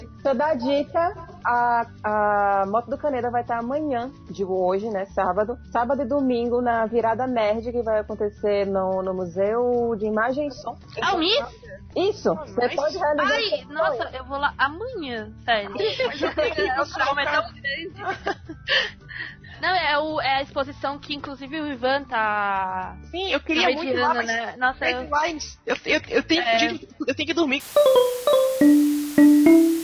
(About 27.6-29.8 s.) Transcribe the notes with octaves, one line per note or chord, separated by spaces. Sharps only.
D5
C5
B4
D5
C5
D4
D4
E4